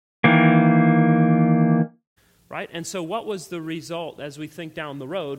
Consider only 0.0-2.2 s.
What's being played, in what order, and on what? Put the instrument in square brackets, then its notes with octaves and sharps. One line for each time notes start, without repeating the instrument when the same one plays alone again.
[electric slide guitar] D#3 E3 A#3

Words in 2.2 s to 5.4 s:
Right? And so, what was the result as we think down the road?